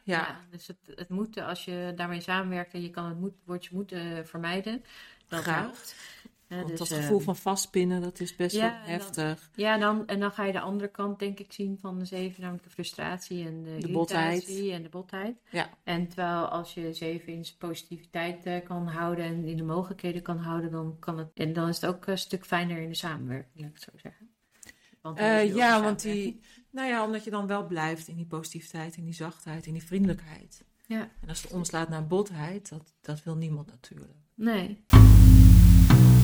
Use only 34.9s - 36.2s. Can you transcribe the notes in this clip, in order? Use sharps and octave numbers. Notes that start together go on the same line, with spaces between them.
G#1 F2
B1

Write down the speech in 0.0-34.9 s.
Ja. dus het, het moeten, als je daarmee samenwerkt en je kan het moet, woordje moeten vermijden. Dat Graag. helpt. Want dus, dat gevoel van vastpinnen, dat is best ja, wel dan- heftig. ja, en dan, en dan ga je de andere kant, denk ik, zien van de zeven, namelijk de frustratie en de, irritatie botheid. en de botheid. Ja. En terwijl als je zeven in zijn positiviteit eh, kan houden en in de mogelijkheden kan houden, dan kan het. En dan is het ook een stuk fijner in de samenwerking, laat ik het zo zeggen. Want Eh, ja, want die, nou ja, omdat je dan wel blijft in die positiviteit, in die zachtheid, in die vriendelijkheid. Ja, En als het omslaat naar botheid, dat, dat wil niemand natuurlijk. Nee.